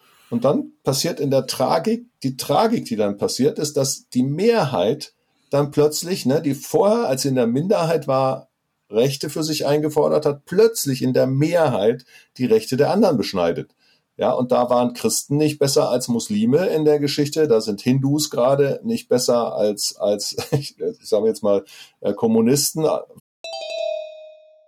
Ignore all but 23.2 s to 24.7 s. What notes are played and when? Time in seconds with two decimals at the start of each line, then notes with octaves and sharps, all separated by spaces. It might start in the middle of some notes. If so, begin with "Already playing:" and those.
23.44 E5
23.53 G5
23.61 D#5
23.70 E5
23.78 D#5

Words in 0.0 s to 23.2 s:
Und dann passiert in der Tragik, die Tragik, die dann passiert, ist, dass die Mehrheit dann plötzlich, ne, die vorher, als sie in der Minderheit war, Rechte für sich eingefordert hat, plötzlich in der Mehrheit die Rechte der anderen beschneidet. Ja, und da waren Christen nicht besser als Muslime in der Geschichte. Da sind Hindus gerade nicht besser als, als ich, ich sage jetzt mal, äh, Kommunisten,